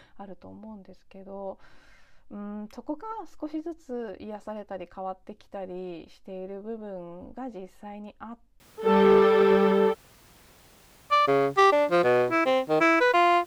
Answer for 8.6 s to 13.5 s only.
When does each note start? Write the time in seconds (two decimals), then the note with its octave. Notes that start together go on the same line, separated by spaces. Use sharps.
8.82 G3 A4
11.12 D5
11.27 C#3
11.57 G4
11.72 D4
11.91 F3
12.04 B2
12.30 E4
12.46 C4
12.69 D#3
12.80 E4
13.01 B4
13.14 F4